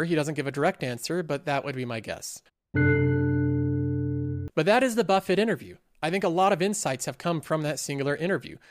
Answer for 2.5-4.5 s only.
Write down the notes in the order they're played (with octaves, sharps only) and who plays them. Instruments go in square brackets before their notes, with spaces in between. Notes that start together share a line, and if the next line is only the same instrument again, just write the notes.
[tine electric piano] F#2 C3 D4 A4 F#6 C7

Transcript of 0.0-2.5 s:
He doesn't give a direct answer, but that would be my guess.